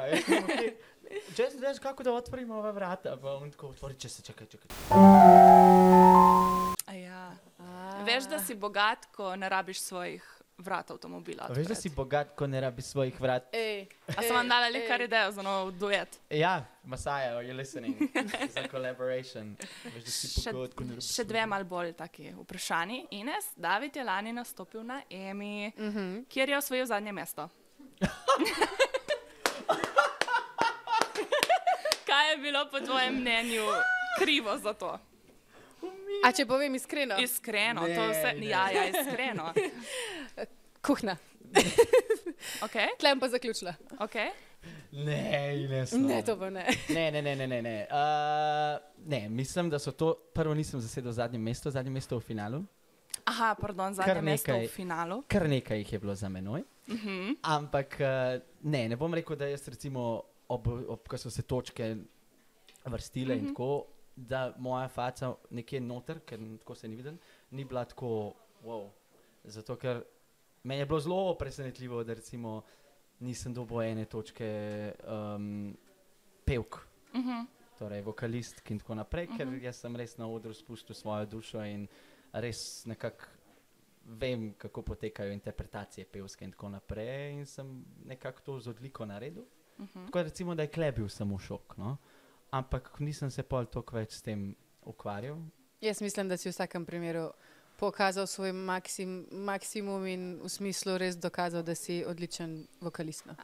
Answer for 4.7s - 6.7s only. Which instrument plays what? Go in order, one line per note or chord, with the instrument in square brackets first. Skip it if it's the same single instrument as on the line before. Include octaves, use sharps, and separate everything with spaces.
[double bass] G3 [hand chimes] A5
[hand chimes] G5
F#5
F5
[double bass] F#3 [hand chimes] E5
[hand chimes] G5
G#5
A5
A#5
C6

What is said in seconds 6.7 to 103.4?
čakaj. A ja. A. Veš, da si bogat, ko ne rabiš svojih vrat avtomobila. A Veš, da si bogat, ko ne rabi svojih vrat. Ej, A sem vam dala le kar idejo za nov duet? Ja, Masaja, are you listening? Za collaboration. Veš, da si Še, bogat, ko ne rabi še dve mal bolj taki vprašanji. Ines, David je lani nastopil na EMI, uh Mhm. -huh. kjer je osvojil zadnje mesto. Kaj je bilo po tvojem mnenju krivo za to? A če povem iskreno, Iskreno, Ne, to vse, ne. ja, ja, iskreno. kuhna. Okay, Tlem pa zaključila. okay. Ne, Ines. no. Ne, to pa ne. Ne, ne, ne, ne, ne. Ne. Uh, ne, mislim, da so to. Prvo nisem zasedel zadnje mesto, zadnje mesto v finalu. Aha, pardon, zadnje Kar mesto nekaj. v finalu. Kar nekaj jih je bilo za menoj. Uh Mhm. -huh. Ampak uh, ne, ne bom rekel, da jaz recimo, ob, ob ko so se točke vrstile uh -huh. in tako, da moja faca nekje noter, ker tako se ni videl, ni bila tako wow. Zato ker meni je bilo zelo presenetljivo, da recimo nisem dobil ene točke um, pevk. Uh -huh. torej vokalistk in tako naprej, uh -huh. ker jaz sem res na odru spustil svojo dušo in res nekako vem, kako potekajo interpretacije pevske in tako naprej, in sem nekako to z odliko naredil. Uh -huh. Tako recimo, da je klebil samo šok, no? Ampak nisem se pol toliko več s tem ukvarjal. Jaz mislim, da si v vsakem primeru pokazal svoj maksim, maksimum in v smislu res dokazal, da si odličen vokalist. no.